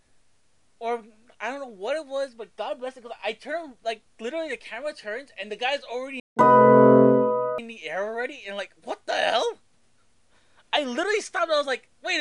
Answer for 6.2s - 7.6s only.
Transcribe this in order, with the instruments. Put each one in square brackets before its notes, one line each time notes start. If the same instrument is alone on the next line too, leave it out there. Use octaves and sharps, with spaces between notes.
[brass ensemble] C3 A3 [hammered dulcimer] B4 D#5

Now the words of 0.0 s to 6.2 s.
or I don't know what it was, but God bless it. Because I turned, like, literally the camera turns and the guy's already